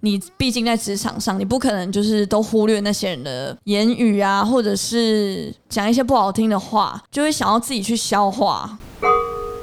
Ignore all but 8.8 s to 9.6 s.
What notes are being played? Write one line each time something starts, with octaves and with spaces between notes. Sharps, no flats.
G#4 A#4 F#5 C6 D#6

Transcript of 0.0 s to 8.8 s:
你毕竟在职场上，你不可能就是都忽略那些人的言语啊，或者是讲一些不好听的话，就会想要自己去消化。